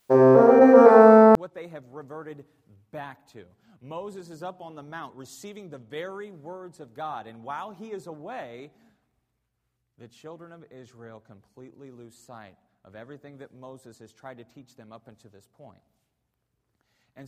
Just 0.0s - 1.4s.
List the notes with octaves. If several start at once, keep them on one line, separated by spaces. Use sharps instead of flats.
C3
A#3
C4
C4
A#3
A3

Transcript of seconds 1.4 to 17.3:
what they have reverted back to. Moses is up on the mount receiving the very words of God, and while he is away, the children of Israel completely lose sight of everything that Moses has tried to teach them up until this point. And